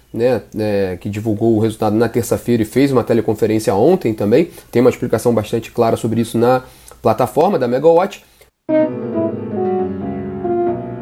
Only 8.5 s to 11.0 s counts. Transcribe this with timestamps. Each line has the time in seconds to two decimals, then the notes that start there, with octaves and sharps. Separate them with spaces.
8.69 C3 C4 D#4
8.79 B2 B3
8.91 A2 A3
9.02 A#2 A#3
9.12 G#2 G#3 E4
9.38 A3
9.51 G#3
9.56 F#4
9.65 G3
9.79 F#2 F#3
10.00 C#2 C#3
10.44 A#2 F4
10.61 A#2
10.66 B1 B2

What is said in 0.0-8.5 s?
né, é, que divulgou o resultado na terça-feira e fez uma teleconferência ontem também. Tem uma explicação bastante clara sobre isso na plataforma da Megawatt.